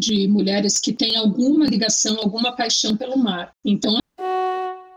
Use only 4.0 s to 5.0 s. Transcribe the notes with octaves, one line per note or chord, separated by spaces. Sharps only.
F#4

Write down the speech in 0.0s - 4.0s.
de mulheres que tem alguma ligação, alguma paixão pelo mar. Então,